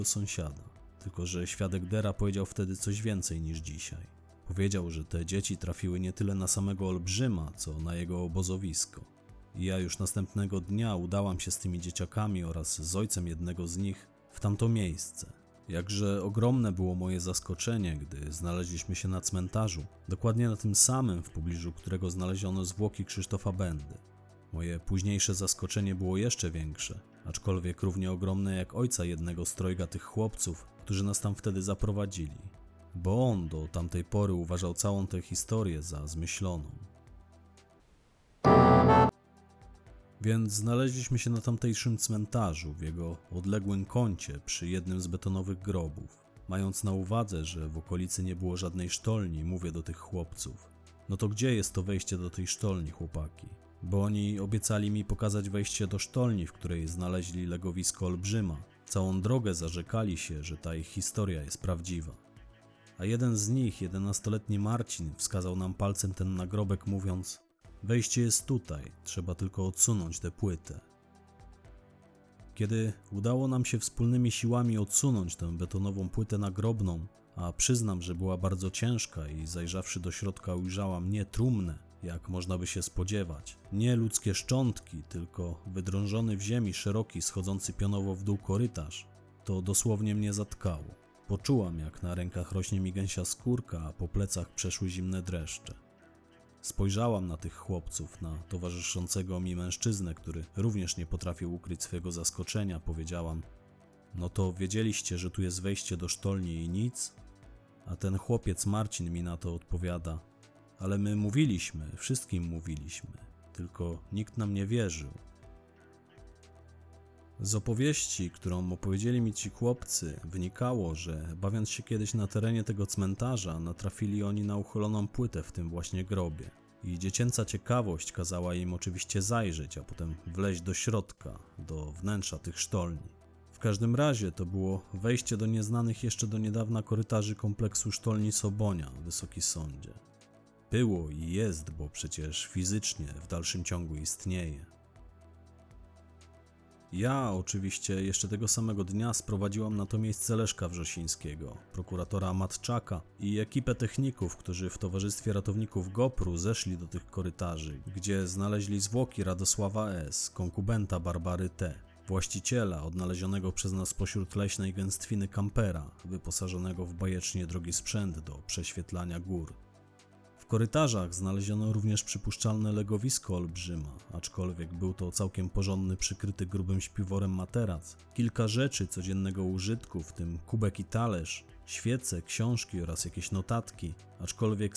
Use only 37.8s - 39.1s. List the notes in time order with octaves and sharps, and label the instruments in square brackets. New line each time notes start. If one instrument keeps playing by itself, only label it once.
[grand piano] F1 [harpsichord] B1 [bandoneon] E3 F#3 G4
[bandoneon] F#3 A3 A4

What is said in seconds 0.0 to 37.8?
sąsiada. Tylko, że świadek Dera powiedział wtedy coś więcej niż dzisiaj. Powiedział, że te dzieci trafiły nie tyle na samego Olbrzyma, co na jego obozowisko. I ja już następnego dnia udałam się z tymi dzieciakami oraz z ojcem jednego z nich w tamto miejsce. Jakże ogromne było moje zaskoczenie, gdy znaleźliśmy się na cmentarzu, dokładnie na tym samym, w pobliżu którego znaleziono zwłoki Krzysztofa Bendy. Moje późniejsze zaskoczenie było jeszcze większe, aczkolwiek równie ogromne jak ojca jednego z trojga tych chłopców, którzy nas tam wtedy zaprowadzili, bo on do tamtej pory uważał całą tę historię za zmyśloną.